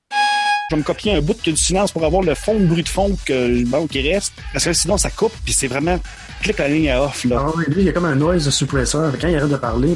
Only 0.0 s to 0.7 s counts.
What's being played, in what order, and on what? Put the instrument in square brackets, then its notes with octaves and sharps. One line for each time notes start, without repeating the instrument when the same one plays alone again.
[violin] G#5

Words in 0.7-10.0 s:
je vais me copier un bout qui a du silence pour avoir le fond de bruit de fond que, bon, qui reste. Parce que sinon, ça coupe, puis c'est vraiment, clique la ligne à off, là. Ah lui, il y a comme un noise suppressor quand il arrête de parler.